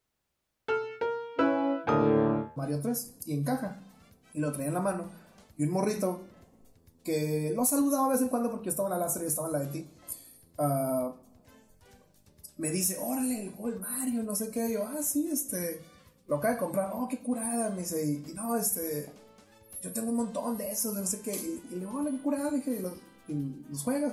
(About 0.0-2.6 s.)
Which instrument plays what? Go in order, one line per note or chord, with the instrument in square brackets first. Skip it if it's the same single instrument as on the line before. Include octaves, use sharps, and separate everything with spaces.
[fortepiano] A4 F6
A#4
[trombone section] C#4 [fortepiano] E4 B4 E6
[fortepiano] D#2 A#4 D#6 [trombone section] A2 D3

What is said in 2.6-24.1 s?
Mario 3 y en caja. Y lo traía en la mano. Y un morrito que lo saludaba de vez en cuando porque yo estaba en la láser y estaba en la de ti. ah, me dice, órale, el juego del Mario, no sé qué. Yo, ah, sí, este, lo acaba de comprar. Oh, qué curada. Me dice, y, y no, este, yo tengo un montón de esos, de no sé qué. Y, y le digo, órale, qué curada. Dije, ¿y los, y los juegas?